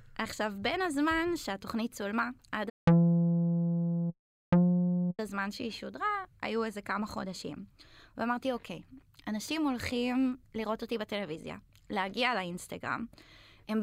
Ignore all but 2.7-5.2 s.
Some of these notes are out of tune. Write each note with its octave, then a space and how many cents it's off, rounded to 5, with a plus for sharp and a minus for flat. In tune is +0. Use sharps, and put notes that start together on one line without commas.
F3 -45
F3 +30